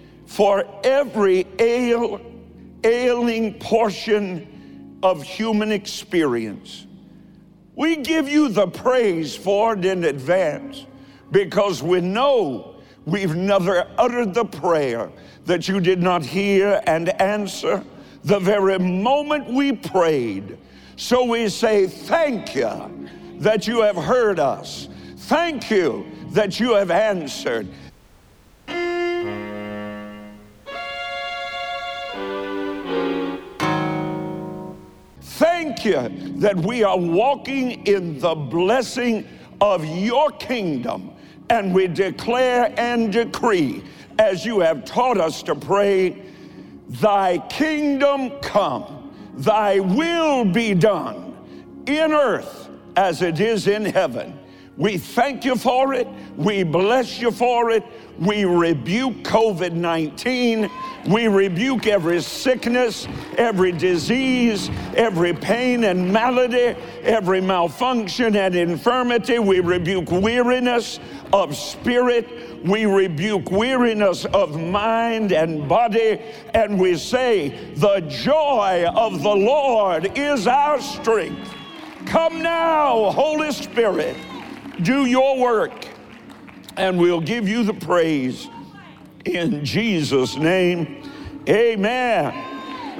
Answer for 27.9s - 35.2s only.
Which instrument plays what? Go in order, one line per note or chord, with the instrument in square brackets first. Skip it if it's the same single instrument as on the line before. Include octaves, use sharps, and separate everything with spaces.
[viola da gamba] F4
G#2
[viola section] C#5 F5
G3 D4 G4 B4
F3 C#4 D4 F#4 G4 A#4
[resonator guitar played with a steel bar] G#2 D#3 F#3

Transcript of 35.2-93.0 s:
Thank you that we are walking in the blessing of your kingdom. And we declare and decree, as you have taught us to pray, Thy kingdom come, Thy will be done in earth as it is in heaven. We thank you for it. We bless you for it. We rebuke COVID 19. We rebuke every sickness, every disease, every pain and malady, every malfunction and infirmity. We rebuke weariness of spirit. We rebuke weariness of mind and body. And we say, The joy of the Lord is our strength. Come now, Holy Spirit, do your work and we'll give you the praise in Jesus' name. Amen.